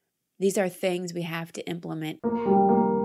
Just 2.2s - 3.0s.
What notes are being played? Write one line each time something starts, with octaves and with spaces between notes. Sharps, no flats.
A#3
G3
A#3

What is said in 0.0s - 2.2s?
These are things we have to implement